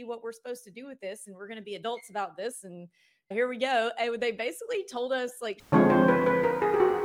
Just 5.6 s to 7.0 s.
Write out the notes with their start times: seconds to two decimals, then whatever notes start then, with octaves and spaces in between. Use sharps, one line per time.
5.72 D3 F3 G#3 C4 C#5
5.90 C5
6.08 B4
6.26 B4
6.43 A#4
6.62 G#4
6.74 G4
6.80 F#4